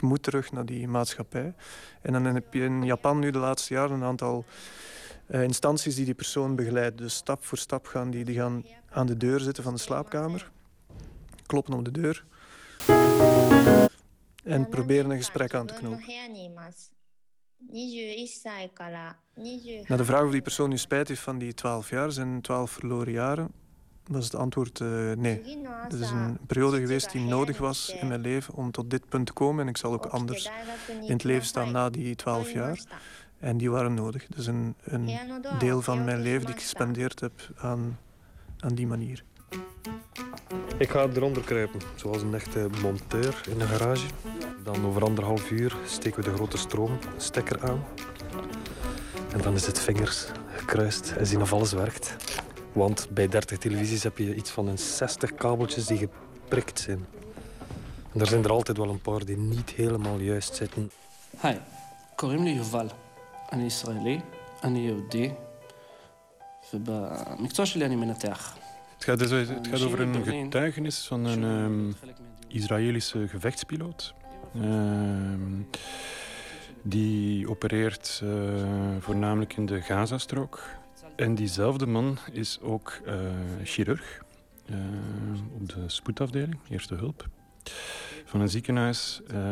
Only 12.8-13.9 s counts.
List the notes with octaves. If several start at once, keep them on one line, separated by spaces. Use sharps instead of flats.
B2 E4 G#4
B2
B2 D#4 G4
B2
B2 A#3 C#4
B2 G#3 B3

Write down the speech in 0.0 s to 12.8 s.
moet terug naar die maatschappij. En dan heb je in Japan nu de laatste jaren een aantal instanties die die persoon begeleiden. Dus stap voor stap gaan die, die gaan aan de deur zitten van de slaapkamer kloppen op de deur